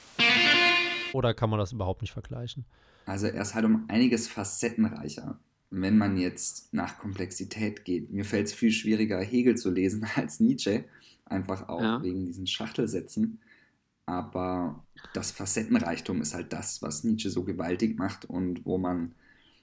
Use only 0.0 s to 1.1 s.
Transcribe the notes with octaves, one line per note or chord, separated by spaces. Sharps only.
A#3
B3
F4
D4
F4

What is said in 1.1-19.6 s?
Oder kann man das überhaupt nicht vergleichen? Also, er ist halt um einiges facettenreicher. Wenn man jetzt nach Komplexität geht, mir fällt es viel schwieriger, Hegel zu lesen als Nietzsche. Einfach auch ja. wegen diesen Schachtelsätzen. Aber das Facettenreichtum ist halt das, was Nietzsche so gewaltig macht und wo man,